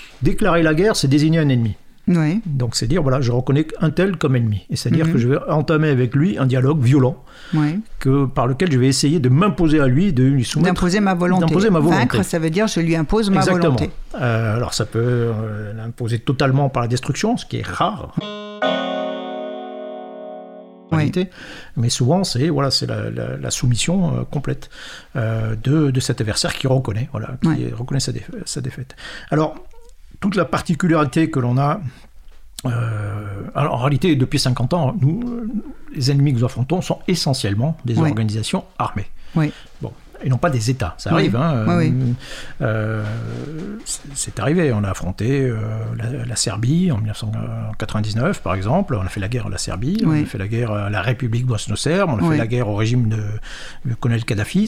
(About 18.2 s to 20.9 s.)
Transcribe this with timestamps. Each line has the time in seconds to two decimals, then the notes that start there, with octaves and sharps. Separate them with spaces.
18.21 G#3
18.62 F#3 A3 C4 D#5 F#5